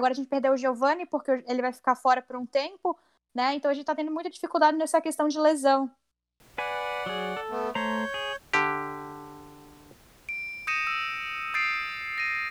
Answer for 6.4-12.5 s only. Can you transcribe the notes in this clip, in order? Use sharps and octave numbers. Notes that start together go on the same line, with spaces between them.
B4 D5 F#5 G#5
F#3 G#4
A4
A3 B3
A3 C5 C#5 A#5 G6
G#4
D3 G4
D7
D#6 G6 A#6 C#7 D#7 E7
E6
D#6 G6 A6 C7 D7
A#6 D#7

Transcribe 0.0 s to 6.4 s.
Agora a gente perdeu o Giovani, porque ele vai ficar fora por um tempo, né? Então a gente tá tendo muita dificuldade nessa questão de lesão.